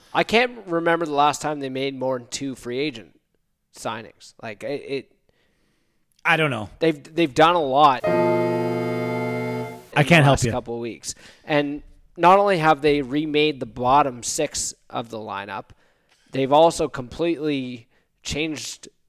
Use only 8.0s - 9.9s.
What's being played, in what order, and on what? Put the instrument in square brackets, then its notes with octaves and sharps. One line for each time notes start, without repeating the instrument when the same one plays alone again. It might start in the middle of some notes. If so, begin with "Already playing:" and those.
[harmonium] B2 A4 F5 [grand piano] F3 D#5